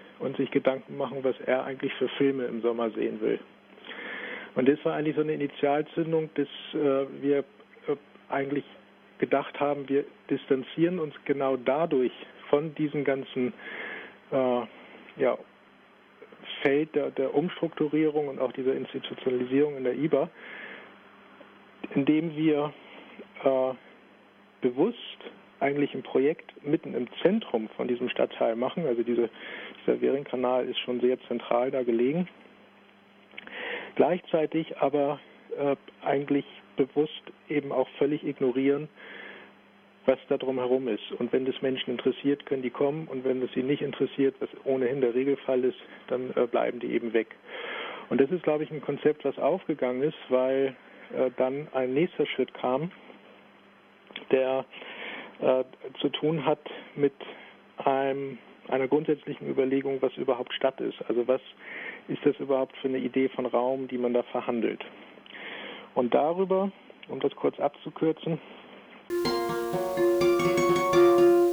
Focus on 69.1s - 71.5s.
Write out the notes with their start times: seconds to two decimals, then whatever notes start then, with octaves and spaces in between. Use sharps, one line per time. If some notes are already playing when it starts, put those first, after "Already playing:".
Already playing: F4
69.25 A#3 C6
69.49 A#3
69.73 F#3
69.97 F4
70.21 F4 D6
70.39 C#6
70.45 F#3
70.57 C#6
70.69 F#3
70.76 C#6
70.93 F4 D6
71.18 F4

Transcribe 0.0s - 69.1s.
und sich Gedanken machen, was er eigentlich für Filme im Sommer sehen will. Und das war eigentlich so eine Initialzündung, dass äh, wir äh, eigentlich gedacht haben, wir distanzieren uns genau dadurch von diesen ganzen äh, ja, Feld der, der Umstrukturierung und auch dieser Institutionalisierung in der IBA, indem wir äh, bewusst eigentlich ein Projekt mitten im Zentrum von diesem Stadtteil machen. Also diese, dieser Währingkanal ist schon sehr zentral da gelegen. Gleichzeitig aber äh, eigentlich bewusst eben auch völlig ignorieren, was da drumherum ist. Und wenn das Menschen interessiert, können die kommen. Und wenn es sie nicht interessiert, was ohnehin der Regelfall ist, dann äh, bleiben die eben weg. Und das ist, glaube ich, ein Konzept, was aufgegangen ist, weil äh, dann ein nächster Schritt kam, der äh, zu tun hat mit einem, einer grundsätzlichen Überlegung, was überhaupt Stadt ist. Also was ist das überhaupt für eine Idee von Raum, die man da verhandelt. Und darüber, um das kurz abzukürzen,